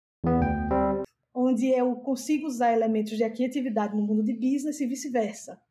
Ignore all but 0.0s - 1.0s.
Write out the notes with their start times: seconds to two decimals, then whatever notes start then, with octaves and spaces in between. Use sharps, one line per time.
0.24 E2 B3
0.40 D2 G5
0.71 G3 C4